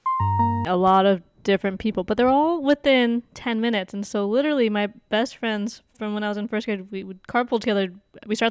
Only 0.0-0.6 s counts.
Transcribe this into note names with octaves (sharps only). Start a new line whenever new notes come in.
C6
G2 A#5
A#3 A#5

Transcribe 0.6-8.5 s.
a lot of different people, but they're all within 10 minutes. And so, literally, my best friends from when I was in first grade, we would carpool together. We start